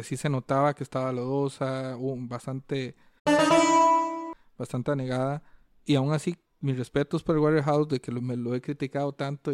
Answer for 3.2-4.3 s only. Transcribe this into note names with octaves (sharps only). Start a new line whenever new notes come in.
D4
D#4
E4